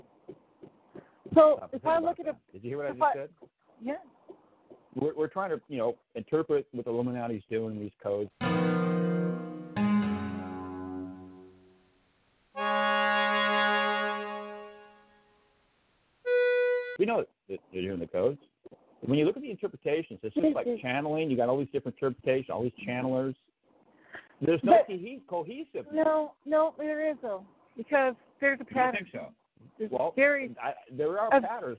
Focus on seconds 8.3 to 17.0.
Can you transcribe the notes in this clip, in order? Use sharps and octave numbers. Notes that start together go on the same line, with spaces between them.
D#3 F3 B3
G#3
F#2
G#3 C#5 G#5
B4